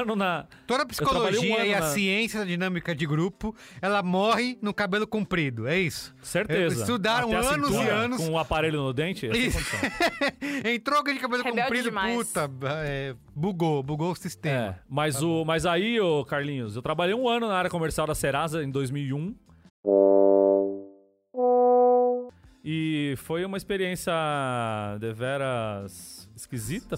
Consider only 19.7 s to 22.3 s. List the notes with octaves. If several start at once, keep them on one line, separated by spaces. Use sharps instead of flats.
G2
B3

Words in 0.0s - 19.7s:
ano na. Toda a um psicologia ano e a na- ciência da dinâmica de grupo, ela morre no cabelo comprido, é isso? Certeza. Estudaram Até anos cintura, e anos. Com um aparelho no dente, é Isso. Entrou alguém de cabelo Rebelde comprido, demais. puta, é, bugou, bugou o sistema. É, mas, o, mas aí, ô Carlinhos, eu trabalhei um ano na área comercial da Serasa em 2001